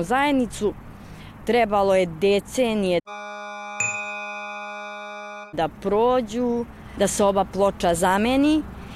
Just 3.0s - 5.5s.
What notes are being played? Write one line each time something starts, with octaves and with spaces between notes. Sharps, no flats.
G#3 D6 D#6
D#7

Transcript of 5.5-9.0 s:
da prođu, da se ova ploča zameni.